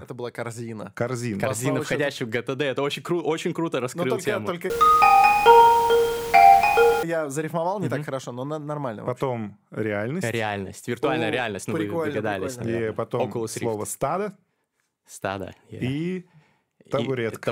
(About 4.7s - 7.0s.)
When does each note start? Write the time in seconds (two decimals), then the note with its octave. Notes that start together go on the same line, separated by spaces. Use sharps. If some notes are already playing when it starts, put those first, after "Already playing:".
Already playing: A#4
4.81 D#6
5.02 G5 G#5
5.24 G#5
5.46 A#4 A#5
5.90 A#4
6.34 F5 G5
6.63 G#5
6.77 A#4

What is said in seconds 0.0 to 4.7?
Это была корзина корзина. Корзина, входящая в ГТД Это очень, кру- очень круто Но раскрыл Ну, только, тему только